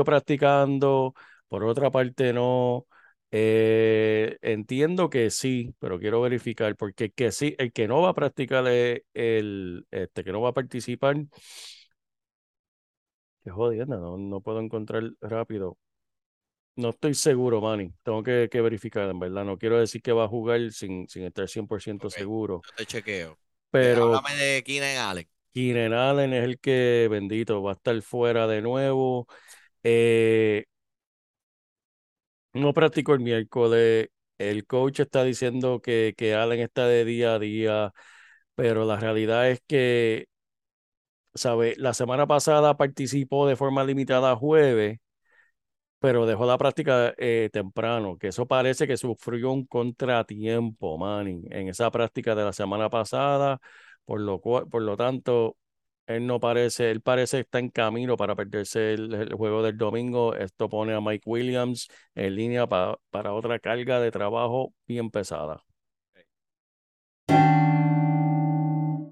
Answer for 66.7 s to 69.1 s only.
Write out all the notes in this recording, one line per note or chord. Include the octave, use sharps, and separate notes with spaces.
D#3 C#4 D4 F#4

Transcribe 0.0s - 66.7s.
practicando, por otra parte no. Eh, entiendo que sí, pero quiero verificar, porque el que sí, el que no va a practicar el, este, que no va a participar, qué jodienda, no, no puedo encontrar rápido. No estoy seguro, Manny. Tengo que, que verificar, en verdad. No quiero decir que va a jugar sin, sin estar 100% Ok, seguro. yo te chequeo. Eh, Pero háblame de Keenan Allen. Keenan Allen es el que, bendito, va a estar fuera de nuevo. Eh, no practicó el miércoles. El coach está diciendo que, que Allen está de día a día, pero la realidad es que, ¿sabe? La semana pasada participó de forma limitada jueves pero dejó la práctica eh, temprano, que eso parece que sufrió un contratiempo, Manny, en esa práctica de la semana pasada, por lo cual, por lo tanto, él no parece, él parece está en camino para perderse el, juego del domingo. Esto pone a Mike Williams en línea pa- para otra carga de trabajo bien pesada.